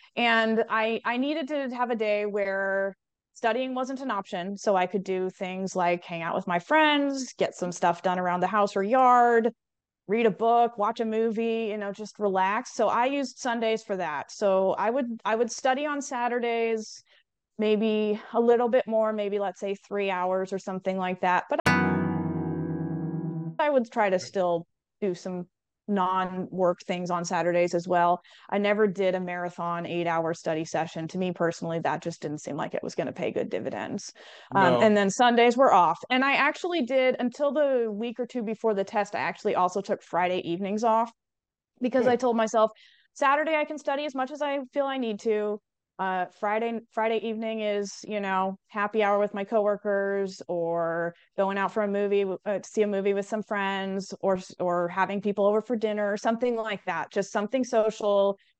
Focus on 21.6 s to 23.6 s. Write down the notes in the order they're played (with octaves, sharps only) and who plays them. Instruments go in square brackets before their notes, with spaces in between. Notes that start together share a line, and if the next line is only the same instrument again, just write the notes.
[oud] F#2 [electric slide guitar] D#3 E3 [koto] B3